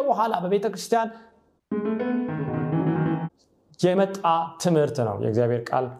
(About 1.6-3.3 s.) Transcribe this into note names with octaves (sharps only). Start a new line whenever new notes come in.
G#3
A3
B3
D#3
C#3
B2
D#3
C#3
E3
F#3
E3
D#3
E3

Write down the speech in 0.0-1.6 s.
በኋላ በቤተ ክርስቲያን